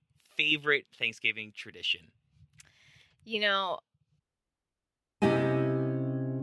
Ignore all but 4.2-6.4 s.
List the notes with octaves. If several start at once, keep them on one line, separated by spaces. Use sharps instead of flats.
C3 C#4 E4 G4 D#5 G#5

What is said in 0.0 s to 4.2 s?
favorite Thanksgiving tradition? You know,